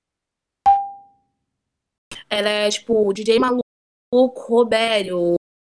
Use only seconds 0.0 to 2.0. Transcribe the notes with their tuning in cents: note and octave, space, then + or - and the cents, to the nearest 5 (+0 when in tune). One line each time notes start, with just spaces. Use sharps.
G5 +25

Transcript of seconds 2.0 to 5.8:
ela é tipo DJ Maluco, Robério,